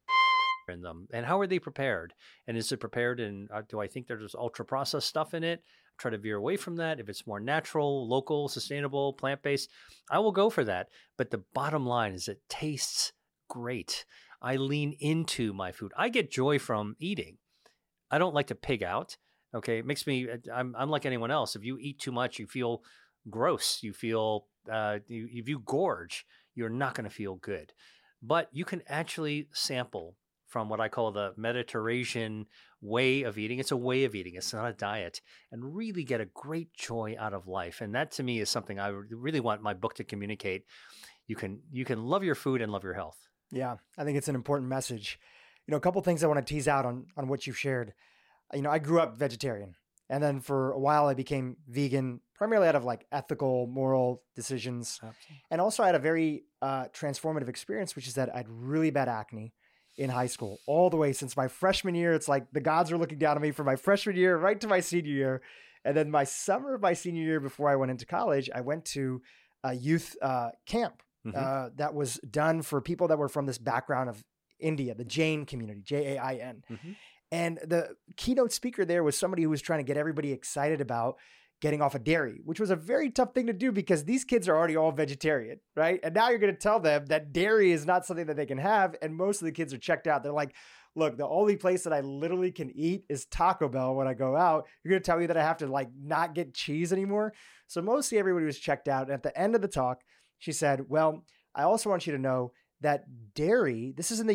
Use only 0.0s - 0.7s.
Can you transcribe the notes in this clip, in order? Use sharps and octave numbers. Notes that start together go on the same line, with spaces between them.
C6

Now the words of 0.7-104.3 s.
in them and how are they prepared? And is it prepared in, uh, do I think there's ultra processed stuff in it? I Try to veer away from that. If it's more natural, local, sustainable, plant based, I will go for that. But the bottom line is it tastes great. I lean into my food. I get joy from eating. I don't like to pig out. Okay. It makes me, I'm, I'm like anyone else. If you eat too much, you feel gross. You feel, uh, you, if you gorge, you're not going to feel good. But you can actually sample from what I call the Mediterranean way of eating. It's a way of eating, it's not a diet, and really get a great joy out of life. And that to me is something I really want my book to communicate. You can you can love your food and love your health. Yeah, I think it's an important message. You know, a couple things I want to tease out on on what you've shared. You know, I grew up vegetarian. And then for a while, I became vegan, primarily out of like ethical, moral decisions. Absolutely. And also, I had a very uh, transformative experience, which is that I had really bad acne in high school, all the way since my freshman year. It's like the gods are looking down on me from my freshman year right to my senior year. And then my summer of my senior year, before I went into college, I went to a youth uh, camp mm-hmm. uh, that was done for people that were from this background of India, the Jain community, J A I N. Mm-hmm. And the keynote speaker there was somebody who was trying to get everybody excited about getting off of dairy, which was a very tough thing to do because these kids are already all vegetarian, right? And now you're going to tell them that dairy is not something that they can have. And most of the kids are checked out. They're like, look, the only place that I literally can eat is Taco Bell when I go out. You're going to tell me that I have to like not get cheese anymore. So mostly everybody was checked out. And at the end of the talk, she said, well, I also want you to know that dairy, this is in the